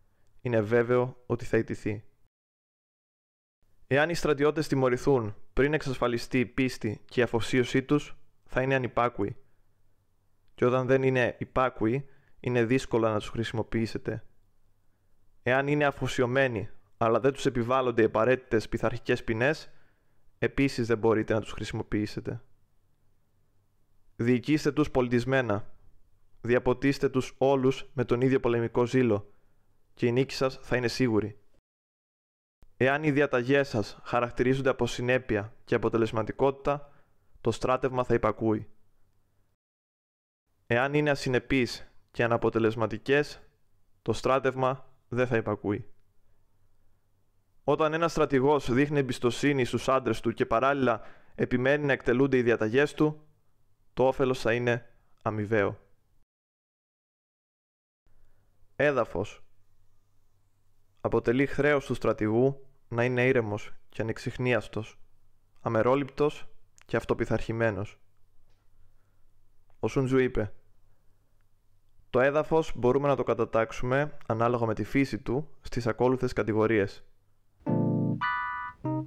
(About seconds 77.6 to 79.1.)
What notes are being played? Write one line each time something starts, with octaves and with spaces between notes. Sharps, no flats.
A#2 D3 F3 A3 B3 D4
B5 D6 D#6 F#6 A6 B6
C3 D#4